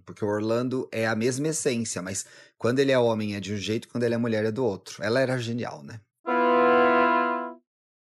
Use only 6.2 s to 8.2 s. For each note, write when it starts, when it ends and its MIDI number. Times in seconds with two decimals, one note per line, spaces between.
6.28 7.51 59
6.28 7.51 64
6.28 7.51 65